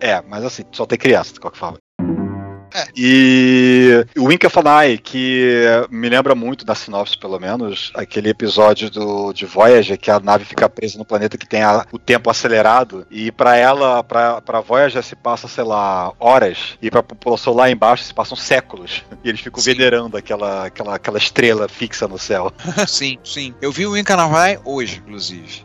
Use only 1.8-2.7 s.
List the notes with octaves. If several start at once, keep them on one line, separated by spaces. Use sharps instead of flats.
F2
E3
G2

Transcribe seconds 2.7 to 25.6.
É. E o an Eye, que me lembra muito da sinopse, pelo menos, aquele episódio do, de Voyager, que a nave fica presa no planeta que tem a- o tempo acelerado, e pra ela, pra, pra Voyager se passa, sei lá, horas, e pra população lá embaixo se passam séculos. E eles ficam Sim. venerando aquela, aquela, aquela estrela fixa no céu. sim, sim. Eu vi o Incanavai hoje, inclusive.